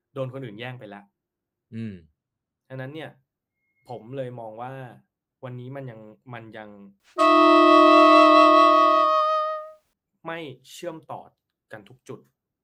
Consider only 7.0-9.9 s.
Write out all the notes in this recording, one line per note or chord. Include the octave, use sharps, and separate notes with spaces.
D#4 F4 D#5 E5 C#6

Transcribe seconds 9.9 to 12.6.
ไม่เชื่อมต่อกันทุกจุด